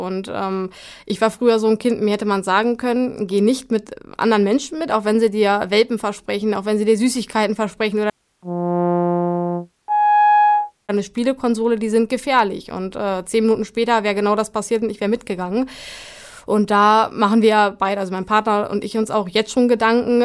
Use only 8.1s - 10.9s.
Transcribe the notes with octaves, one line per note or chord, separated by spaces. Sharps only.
F3
G#5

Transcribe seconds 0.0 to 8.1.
Und ähm, ich war früher so ein Kind, mir hätte man sagen können, geh nicht mit anderen Menschen mit, auch wenn sie dir Welpen versprechen, auch wenn sie dir Süßigkeiten versprechen oder